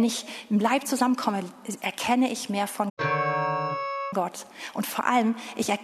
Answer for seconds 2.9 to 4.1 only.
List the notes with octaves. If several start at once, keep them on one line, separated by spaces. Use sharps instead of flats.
D3 D#3 C#5 E6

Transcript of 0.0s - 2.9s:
ich im Leib zusammenkomme, erkenne ich mehr von